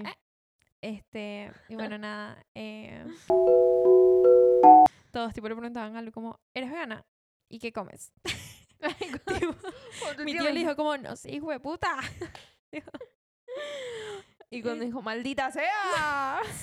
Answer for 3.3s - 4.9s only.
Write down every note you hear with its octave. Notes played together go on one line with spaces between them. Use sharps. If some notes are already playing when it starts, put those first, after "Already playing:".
Already playing: F#4 E5 G#5
B4
F#4
B4
D#4 F#5 A5